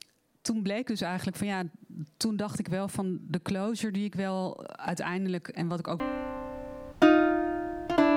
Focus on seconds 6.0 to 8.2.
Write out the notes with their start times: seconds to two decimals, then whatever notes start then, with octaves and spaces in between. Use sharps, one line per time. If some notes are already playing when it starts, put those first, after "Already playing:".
Already playing: C4 D4
7.02 D#4 F4
7.90 F4
7.98 D4 E4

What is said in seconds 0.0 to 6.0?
toen bleek dus eigenlijk van ja, toen dacht ik wel van de closure die ik wel uiteindelijk en wat ik ook